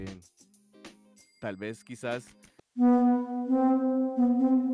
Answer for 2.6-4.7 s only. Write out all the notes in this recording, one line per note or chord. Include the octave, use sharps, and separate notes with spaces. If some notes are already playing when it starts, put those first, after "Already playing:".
B3
C4
B3
C4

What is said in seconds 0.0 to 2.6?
Tal vez quizás